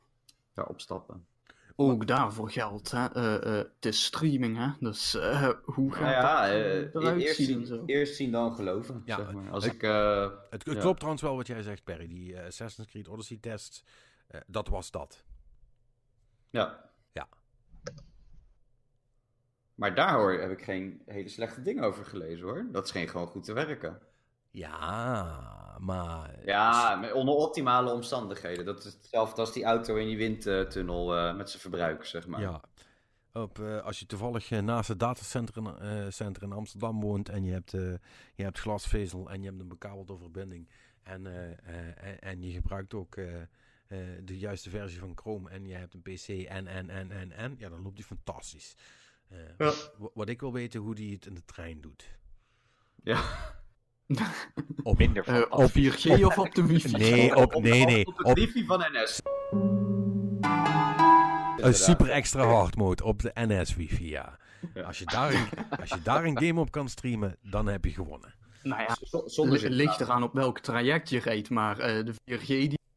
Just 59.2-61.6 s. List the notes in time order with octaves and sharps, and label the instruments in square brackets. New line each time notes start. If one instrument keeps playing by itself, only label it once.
[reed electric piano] C#5
A2 G3 G#3
[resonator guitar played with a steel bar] E3 D4 [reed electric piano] F#5 D6
[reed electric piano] D#3 G#5 G#6 [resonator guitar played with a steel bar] G#4 A5
[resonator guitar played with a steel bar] E4 [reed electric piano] G5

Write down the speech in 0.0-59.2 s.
daarop stappen. Ook daarvoor geldt, hè. eh, eh, het is streaming, hè. Dus eh, hoe gaat Nou ja, dat eh, eh, eruit eerst, zien en zo? eerst zien dan geloven. Ja, zeg maar. Als het- ik, eh, Het, het Ja. klopt trouwens wel wat jij zegt, Perry. Die eh, Assassin's Creed Odyssey test, eh, dat was dat. ja. Maar daar hoor, heb ik geen hele slechte dingen over gelezen hoor. Dat scheen gewoon goed te werken. Ja, maar... Ja, met- onder optimale omstandigheden. Dat is hetzelfde als die auto in die windtunnel eh, met zijn verbruik, zeg maar. Ja. Op, eh, als je toevallig eh, naast het datacentrum centrum in Amsterdam woont en je hebt, je hebt glasvezel en je hebt een bekabelde verbinding en, en, en je gebruikt ook de juiste versie van Chrome en je hebt een PC en, en, en, en, en, ja, dan loopt die fantastisch. Eh, Ja. Wat ik wil weten, hoe die het in de trein doet. Ja. Op, Minder Eh, op 4G of op de wifi? Nee, op, nee, nee. Op het Op, wifi van NS.